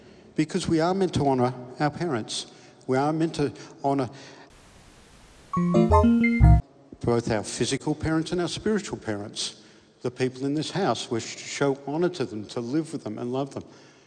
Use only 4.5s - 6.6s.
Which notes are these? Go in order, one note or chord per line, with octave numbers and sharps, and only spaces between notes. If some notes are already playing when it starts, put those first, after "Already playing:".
F3 C#6
E3 A3 F4 D5
E2 G#4 D#5 A5 C6
A#3
A#3 C7
B1 A2 D#3 F5